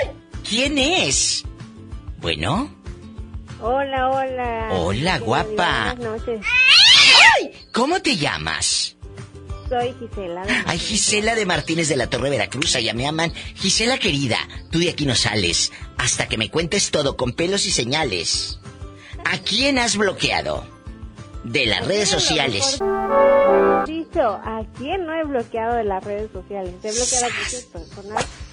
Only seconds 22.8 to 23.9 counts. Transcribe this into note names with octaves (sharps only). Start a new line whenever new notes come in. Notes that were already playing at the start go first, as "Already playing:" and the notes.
Already playing: A3 G4
B3 D4 A4 C#5
G3 C#4 E4 G4 B4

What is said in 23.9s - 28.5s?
dicho, ¿a quién no he bloqueado de las redes sociales? He bloqueado a muchas personas.